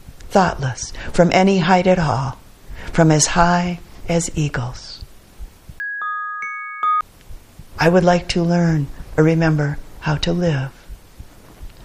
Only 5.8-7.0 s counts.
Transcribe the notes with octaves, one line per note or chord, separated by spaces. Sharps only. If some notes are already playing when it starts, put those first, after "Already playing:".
Already playing: G#6
D#6
C#7
D#6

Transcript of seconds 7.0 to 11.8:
I would like to learn or remember how to live.